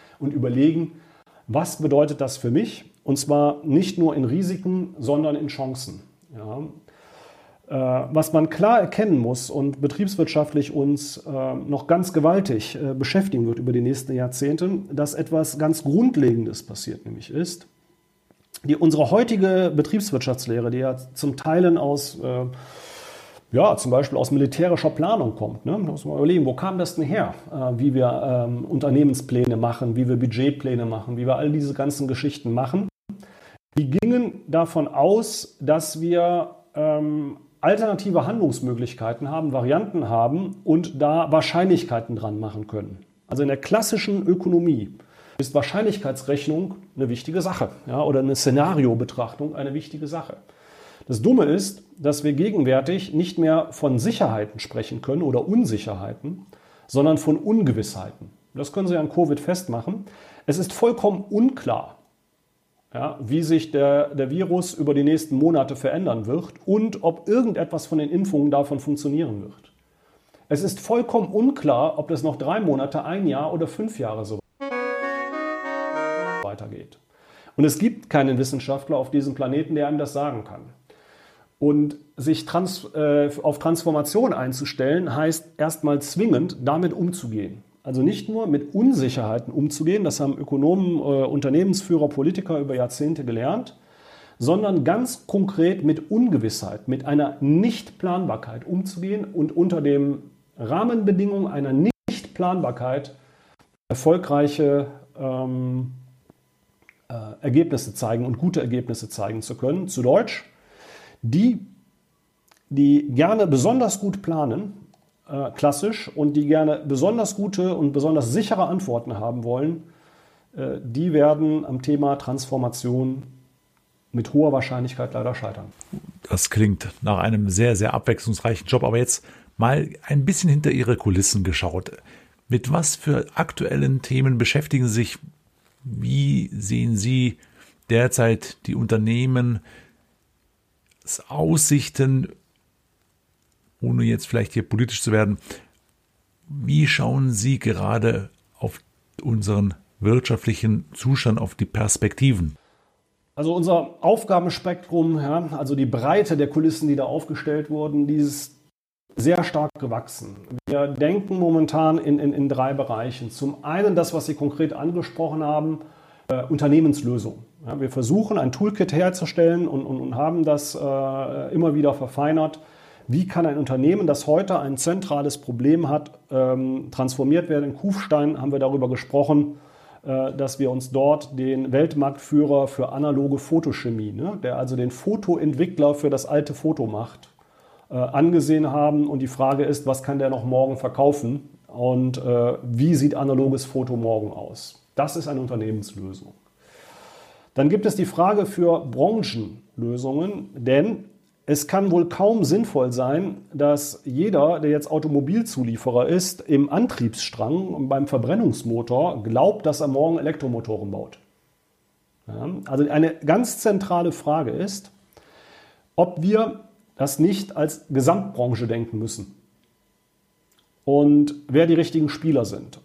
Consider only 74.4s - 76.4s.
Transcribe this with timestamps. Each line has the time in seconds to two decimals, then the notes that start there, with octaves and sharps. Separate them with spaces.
74.61 C#4
74.71 B3 C#5
75.02 C#4 F#4
75.32 D#4 F#4
75.63 C#4 D#4
75.94 D#3 A#4
76.16 F3
76.25 F#4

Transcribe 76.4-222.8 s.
weitergeht. Und es gibt keinen Wissenschaftler auf diesem Planeten, der einem das sagen kann. Und sich trans, äh, auf Transformation einzustellen, heißt erstmal zwingend damit umzugehen. Also nicht nur mit Unsicherheiten umzugehen, das haben Ökonomen, äh, Unternehmensführer, Politiker über Jahrzehnte gelernt, sondern ganz konkret mit Ungewissheit, mit einer Nichtplanbarkeit umzugehen und unter den Rahmenbedingungen einer Nichtplanbarkeit erfolgreiche ähm, äh, Ergebnisse zeigen und gute Ergebnisse zeigen zu können. Zu Deutsch, die die gerne besonders gut planen, äh, klassisch, und die gerne besonders gute und besonders sichere Antworten haben wollen, äh, die werden am Thema Transformation mit hoher Wahrscheinlichkeit leider scheitern. Das klingt nach einem sehr, sehr abwechslungsreichen Job, aber jetzt mal ein bisschen hinter Ihre Kulissen geschaut. Mit was für aktuellen Themen beschäftigen Sie sich? Wie sehen Sie derzeit die Unternehmen, Aussichten, ohne jetzt vielleicht hier politisch zu werden? Wie schauen Sie gerade auf unseren wirtschaftlichen Zustand, auf die Perspektiven? Also unser Aufgabenspektrum, ja, also die Breite der Kulissen, die da aufgestellt wurden, die ist sehr stark gewachsen. Wir denken momentan in, in, in drei Bereichen. Zum einen das, was Sie konkret angesprochen haben, äh, Unternehmenslösung. Ja, wir versuchen ein Toolkit herzustellen und, und, und haben das äh, immer wieder verfeinert. Wie kann ein Unternehmen, das heute ein zentrales Problem hat, ähm, transformiert werden? In Kufstein haben wir darüber gesprochen, äh, dass wir uns dort den Weltmarktführer für analoge Fotochemie, ne, der also den Fotoentwickler für das alte Foto macht, äh, angesehen haben. Und die Frage ist, was kann der noch morgen verkaufen und äh, wie sieht analoges Foto morgen aus? Das ist eine Unternehmenslösung. Dann gibt es die Frage für Branchenlösungen, denn es kann wohl kaum sinnvoll sein, dass jeder, der jetzt Automobilzulieferer ist, im Antriebsstrang beim Verbrennungsmotor glaubt, dass er morgen Elektromotoren baut. Ja, also eine ganz zentrale Frage ist, ob wir das nicht als Gesamtbranche denken müssen und wer die richtigen Spieler sind.